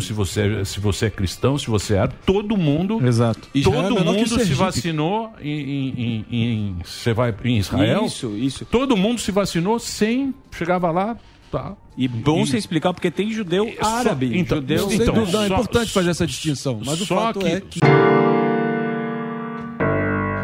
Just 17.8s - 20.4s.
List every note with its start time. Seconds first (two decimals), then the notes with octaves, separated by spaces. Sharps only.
17.82 D3 E3 G3 A#3 F5 C7
19.80 G1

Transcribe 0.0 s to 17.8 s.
se você é, se você é cristão, se você é árabe. Todo mundo, Exato. Israel é todo que mundo se vacinou em, em, em- em- você vai em Israel. Isso, isso. Todo mundo se vacinou sem chegava lá, tá. E bom você explicar, porque tem judeu árabe. então, judeu... Sem dúvida, é só- importante fazer essa distinção. Mas o só fato que, é que.